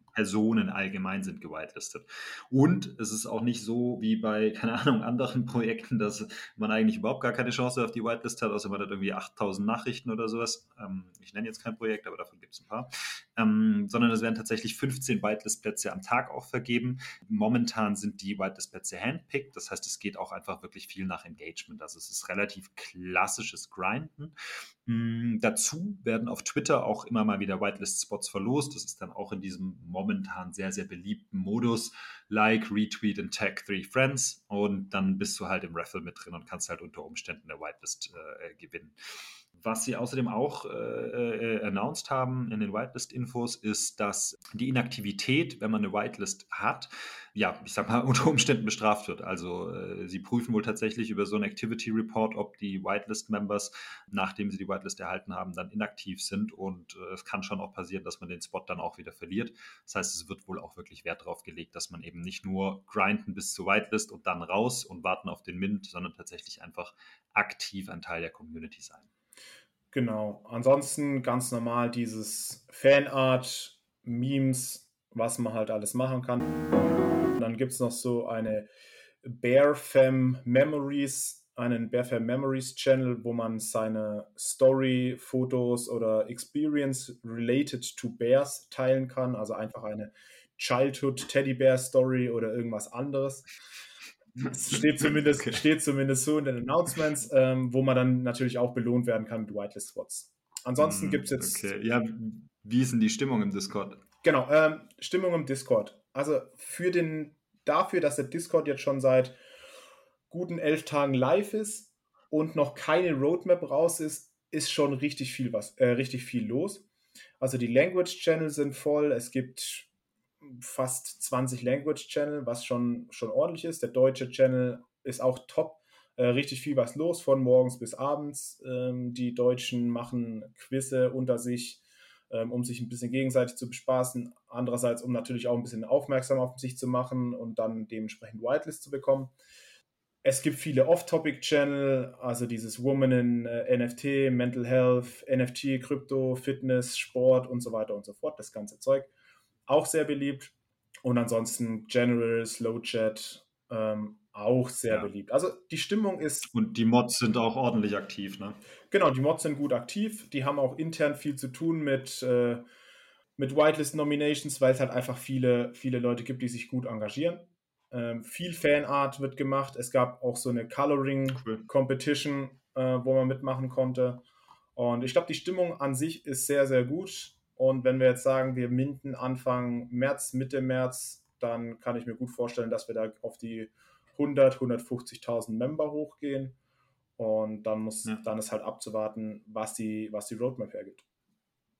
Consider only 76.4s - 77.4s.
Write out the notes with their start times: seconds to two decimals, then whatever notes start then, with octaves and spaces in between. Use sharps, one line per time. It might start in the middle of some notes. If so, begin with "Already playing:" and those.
Already playing: E2 D#3 A#3
76.72 G#1 F#2 E3 B3 C#5
76.85 E4
76.97 F#4
77.10 E4
77.23 C#3 F#4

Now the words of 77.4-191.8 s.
Dann gibt es noch so eine Bearfam Memories, einen Bearfam Memories Channel, wo man seine Story, Fotos oder Experience related to Bears teilen kann. Also einfach eine Childhood Teddy Bear Story oder irgendwas anderes. Das steht zumindest, okay. steht zumindest so in den Announcements, ähm, wo man dann natürlich auch belohnt werden kann mit Whitelist Spots. Ansonsten mm, gibt es jetzt. Okay, ja, wie ist denn die Stimmung im Discord? Genau, ähm, Stimmung im Discord. Also für den, dafür, dass der Discord jetzt schon seit guten elf Tagen live ist und noch keine Roadmap raus ist, ist schon richtig viel was, äh, richtig viel los. Also die Language Channel sind voll. Es gibt fast 20 Language Channel, was schon, schon ordentlich ist. Der deutsche Channel ist auch top äh, richtig viel was los von morgens bis abends. Ähm, die Deutschen machen Quizze unter sich, ähm, um sich ein bisschen gegenseitig zu bespaßen. Andererseits, um natürlich auch ein bisschen aufmerksam auf sich zu machen und dann dementsprechend Whitelist zu bekommen. Es gibt viele Off-Topic-Channel, also dieses Woman in äh, NFT, Mental Health, NFT, Krypto, Fitness, Sport und so weiter und so fort. Das ganze Zeug. Auch sehr beliebt. Und ansonsten General, Slow Chat, ähm, auch sehr ja. beliebt. Also die Stimmung ist. Und die Mods sind auch ordentlich aktiv, ne? Genau, die Mods sind gut aktiv. Die haben auch intern viel zu tun mit, äh, mit Whitelist-Nominations, weil es halt einfach viele, viele Leute gibt, die sich gut engagieren. Ähm, viel Fanart wird gemacht. Es gab auch so eine Coloring-Competition, cool. äh, wo man mitmachen konnte. Und ich glaube, die Stimmung an sich ist sehr, sehr gut. Und wenn wir jetzt sagen, wir minden Anfang März, Mitte März, dann kann ich mir gut vorstellen, dass wir da auf die 100, 150.000 Member hochgehen. Und dann muss, ja. dann ist halt abzuwarten, was die, was die Roadmap hergibt.